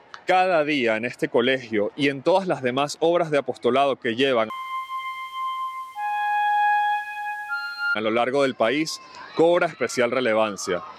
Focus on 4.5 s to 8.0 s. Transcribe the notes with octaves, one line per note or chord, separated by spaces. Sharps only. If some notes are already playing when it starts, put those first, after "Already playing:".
Already playing: C6
G#5
F6